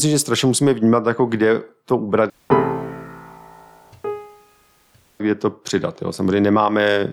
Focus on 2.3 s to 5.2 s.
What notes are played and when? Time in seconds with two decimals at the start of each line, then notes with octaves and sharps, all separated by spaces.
2.50 A1 C3 A3 G#4 B5
4.04 G#4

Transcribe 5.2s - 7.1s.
kde to přidat. Jo. Samozřejmě nemáme